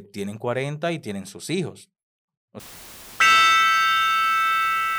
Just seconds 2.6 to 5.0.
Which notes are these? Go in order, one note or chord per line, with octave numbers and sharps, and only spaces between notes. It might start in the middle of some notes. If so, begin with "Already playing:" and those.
E6 G6 B6 C#7 E7 F7